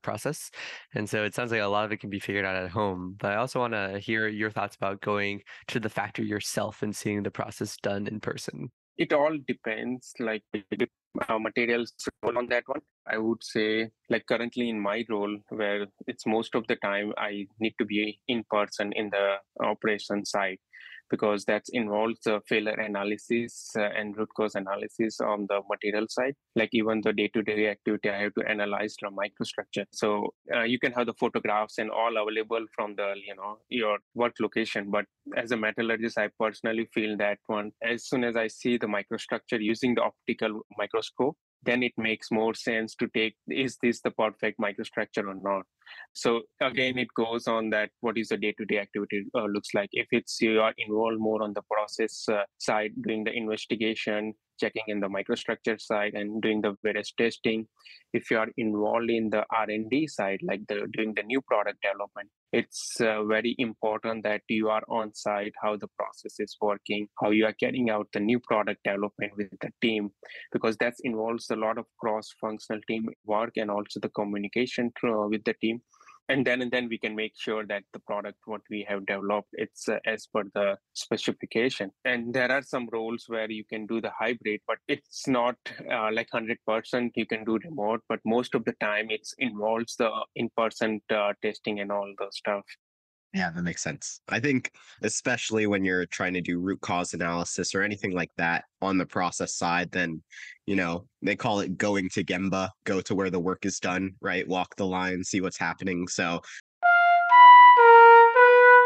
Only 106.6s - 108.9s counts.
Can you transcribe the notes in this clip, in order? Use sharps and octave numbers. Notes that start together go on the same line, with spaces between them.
F5
B5
A#4
B4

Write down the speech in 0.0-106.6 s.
process. And so it sounds like a lot of it can be figured out at home. But I also want to hear your thoughts about going to the factory yourself and seeing the process done in person. It all depends, like materials on that one. I would say, like currently in my role, where it's most of the time I need to be in person in the operation side because that involves the failure analysis uh, and root cause analysis on the material side. Like even the day-to-day activity, I have to analyze the microstructure. So uh, you can have the photographs and all available from the you know your work location. But as a metallurgist, I personally feel that one as soon as I see the microstructure using the optical microscope, then it makes more sense to take is this the perfect microstructure or not so again it goes on that what is the day-to-day activity uh, looks like. If it's you are involved more on the process uh, side doing the investigation checking in the microstructure side and doing the various testing. If you are involved in the r&d side like the doing the new product development it's uh, very important that you are on site how the process is working how you are carrying out the new product development with the team because that involves a lot of cross functional team work and also the communication with the team and then and then we can make sure that the product what we have developed it's uh, as per the specification. And there are some roles where you can do the hybrid but it's not uh, like 100% you can do remote but most of the time it involves the in-person uh, testing and all the stuff yeah, that makes sense. I think, especially when you're trying to do root cause analysis or anything like that on the process side, then, you know, they call it going to Gemba, go to where the work is done, right? Walk the line, see what's happening. So